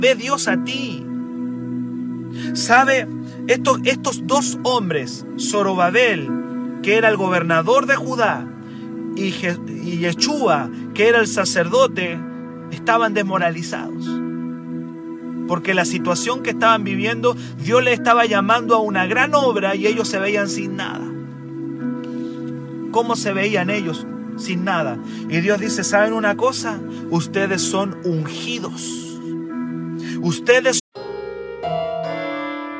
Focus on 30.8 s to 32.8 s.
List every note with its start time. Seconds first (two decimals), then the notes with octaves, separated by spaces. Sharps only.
30.96 C2 G#4 A#4
31.63 E3 E5 F5
32.04 D4 E4 B4 C#5